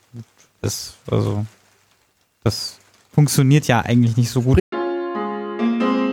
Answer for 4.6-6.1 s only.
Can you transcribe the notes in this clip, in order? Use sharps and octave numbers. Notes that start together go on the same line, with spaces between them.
C#4 F4
G#3
A#3
G#3 C4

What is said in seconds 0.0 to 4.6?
gut ist. Also das funktioniert ja eigentlich nicht so gut.